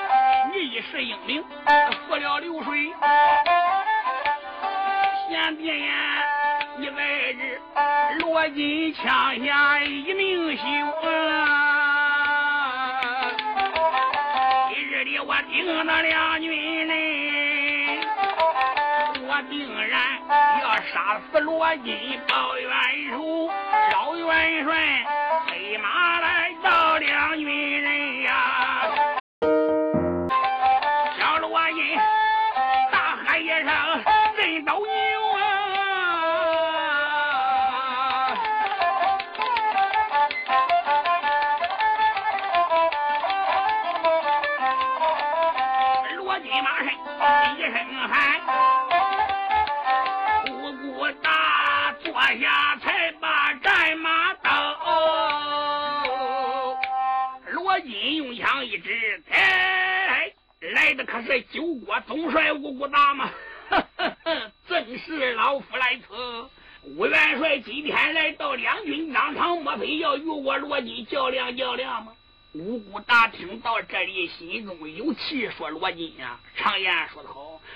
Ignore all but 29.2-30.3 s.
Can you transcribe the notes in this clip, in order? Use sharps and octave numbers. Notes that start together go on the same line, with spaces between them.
D#4 A#4
D#4
F2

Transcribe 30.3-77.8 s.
小罗金大喊一声：“人都牛来的可是九国总帅五谷大吗？正是老夫来此。吴元帅今天来到两军当场，莫非要与我罗金较量较量吗？五谷大听到这里，心中有气，说：“罗金呀，常言说得好，